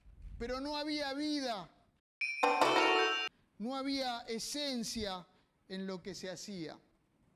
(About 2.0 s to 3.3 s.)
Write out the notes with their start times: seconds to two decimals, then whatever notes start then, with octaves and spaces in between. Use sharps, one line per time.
2.21 D7 D#7
2.43 B3 C4 D4
2.61 E4 F#4 A4 D5
2.76 E4 A#4 A#6 F7
2.96 E6 G6